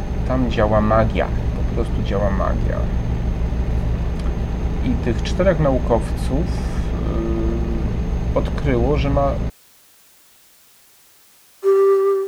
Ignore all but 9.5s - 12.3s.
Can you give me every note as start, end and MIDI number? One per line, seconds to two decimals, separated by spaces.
11.63 12.19 67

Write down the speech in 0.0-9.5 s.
tam działa magia. Po prostu działa magia. I tych czterech naukowców yy, odkryło, że ma